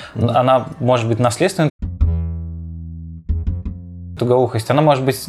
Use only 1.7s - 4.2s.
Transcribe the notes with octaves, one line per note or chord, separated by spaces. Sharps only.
F2
E2
E2
F2
F2